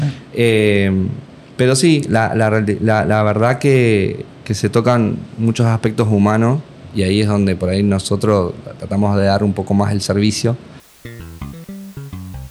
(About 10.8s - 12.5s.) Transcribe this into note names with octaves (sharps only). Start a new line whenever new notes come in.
A#2
E2
C#2
E3
G3
C#3
F#2
C2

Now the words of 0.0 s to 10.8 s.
Eh, pero sí, la, la verdad que, que se tocan muchos aspectos humanos y ahí es donde por ahí nosotros tratamos de dar un poco más el servicio.